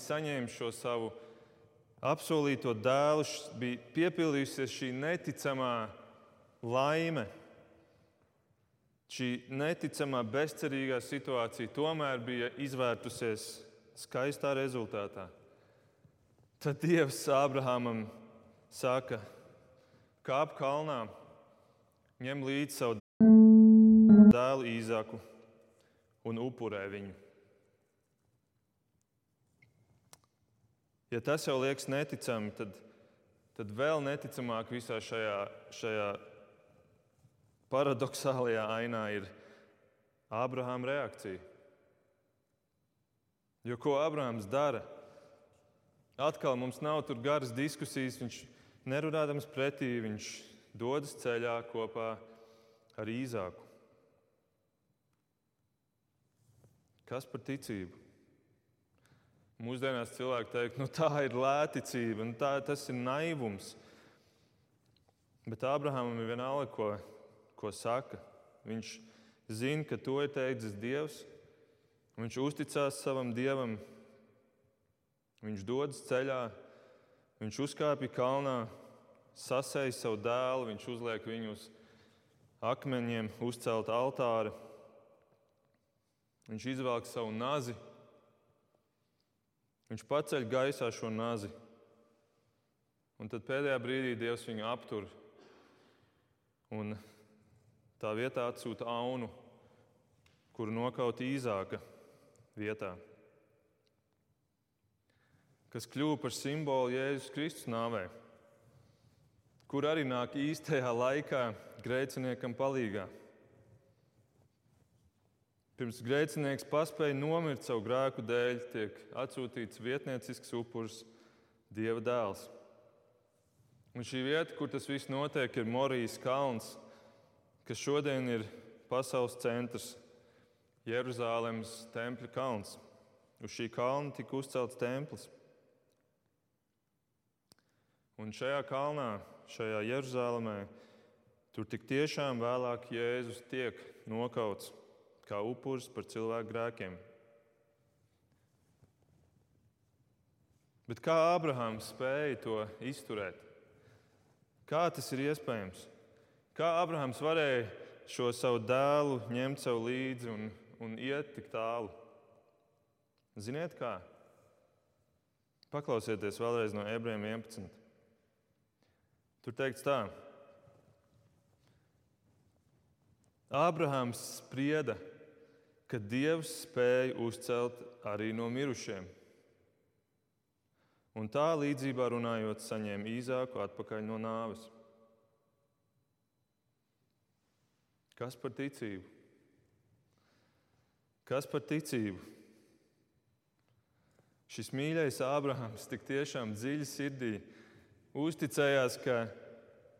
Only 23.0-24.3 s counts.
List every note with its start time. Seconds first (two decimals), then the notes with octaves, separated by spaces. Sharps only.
23.21 A3
24.09 G#3